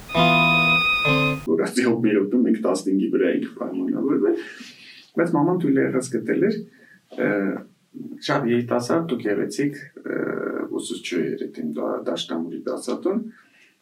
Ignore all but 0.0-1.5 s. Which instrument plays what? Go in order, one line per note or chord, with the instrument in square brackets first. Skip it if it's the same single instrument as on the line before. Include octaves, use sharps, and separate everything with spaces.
[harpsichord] E3 B3 F4 [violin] D#6
[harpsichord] D3 C4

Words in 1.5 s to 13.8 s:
որ ասի հոբ մի րոպե մենք 15-ի վրա ենք պայմանավորվել բայց մաման թույլ եղած գտել էր շատ երիտասարդ ու գեղեցիկ ուսուցչու էր այդ իմ դաշնամուրի դասատուն